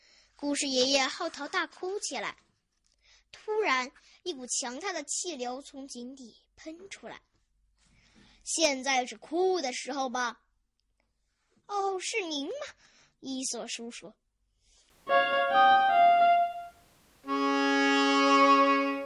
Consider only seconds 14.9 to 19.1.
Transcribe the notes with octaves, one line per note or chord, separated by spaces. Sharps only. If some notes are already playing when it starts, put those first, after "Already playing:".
C#5 F5
G5 D#6
F5
C#4 G#4 C#5